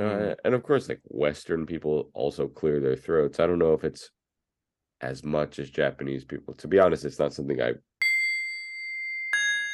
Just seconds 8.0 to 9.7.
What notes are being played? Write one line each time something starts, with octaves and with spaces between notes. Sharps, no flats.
C7
G#6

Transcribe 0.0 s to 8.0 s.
No, and of course, like Western people also clear their throats. I don't know if it's as much as Japanese people. To be honest, it's not something I